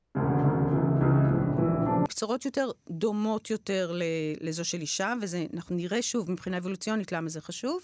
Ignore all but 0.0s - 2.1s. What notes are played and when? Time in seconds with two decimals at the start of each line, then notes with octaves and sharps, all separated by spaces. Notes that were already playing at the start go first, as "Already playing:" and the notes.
0.15 E1 D2 C#3
0.44 E1 D2 C#3
0.73 C#2 C#3 E3
1.01 C#2 C#3 E3
1.29 A#1 A2 E3
1.58 A#1 A2 E3
1.86 C#3 F3 A3 D4